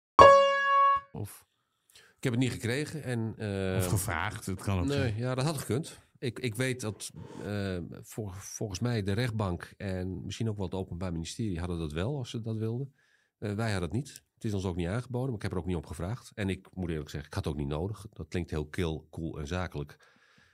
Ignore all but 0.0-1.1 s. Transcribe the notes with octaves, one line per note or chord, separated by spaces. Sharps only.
C#5 C#6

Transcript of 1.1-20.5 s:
Of, Ik heb het niet gekregen. En, eh, of gevraagd? Het kan ook Nee, zijn. ja, dat had gekund. Ik, ik weet dat eh, vol- volgens mij de rechtbank en misschien ook wel het Openbaar Ministerie hadden dat wel als ze dat wilden. Eh, wij hadden het niet. Het is ons ook niet aangeboden, maar ik heb er ook niet op gevraagd. En ik moet eerlijk zeggen, ik had het ook niet nodig. Dat klinkt heel kil, cool en zakelijk.